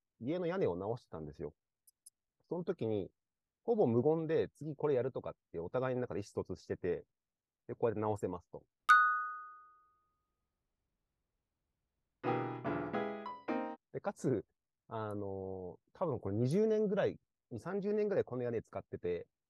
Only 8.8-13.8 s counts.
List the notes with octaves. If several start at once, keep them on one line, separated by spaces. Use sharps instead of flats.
D#6 F#6
B2 D3 E3 A#3 G4 G#4
B1 E2 D3 F3
G#3 E4 G4 G#4 B4 F5
B5
A#3 C4 D#4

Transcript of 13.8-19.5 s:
で、かつ、あのー多分これ20年ぐらい、2、30年ぐらいこの屋根使ってて、